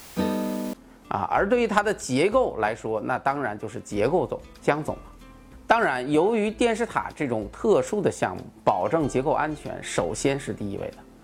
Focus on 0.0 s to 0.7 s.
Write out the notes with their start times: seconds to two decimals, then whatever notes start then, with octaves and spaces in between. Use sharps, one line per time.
0.17 G3 B3 D#4 A4 D#5